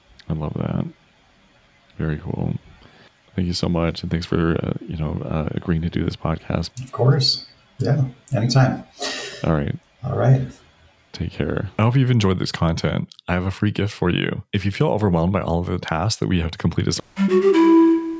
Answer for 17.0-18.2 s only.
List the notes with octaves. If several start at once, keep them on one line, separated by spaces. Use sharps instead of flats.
G3
F#4
G4
E4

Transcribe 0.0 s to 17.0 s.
I love that. Very cool. Thank you so much, and thanks for uh, you know uh, agreeing to do this podcast. Of course. Yeah. Anytime. All right, All right. take care. I hope you've enjoyed this content. I have a free gift for you. If you feel overwhelmed by all of the tasks that we have to complete as